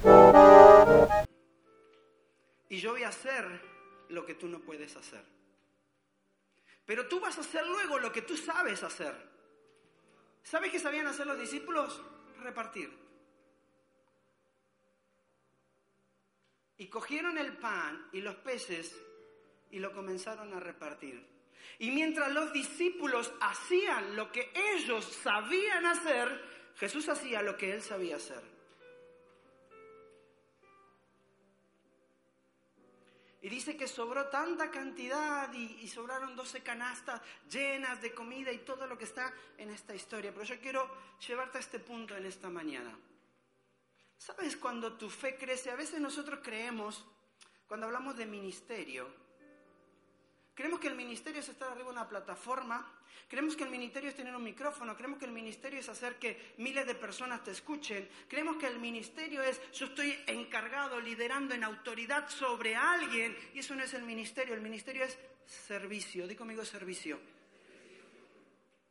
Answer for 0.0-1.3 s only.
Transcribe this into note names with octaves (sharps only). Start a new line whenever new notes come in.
B2 E3 G3 A4
G3 D4 G4 G#4 D#5
F#2 A#2 D3 G#3 A#4
D#5 G#5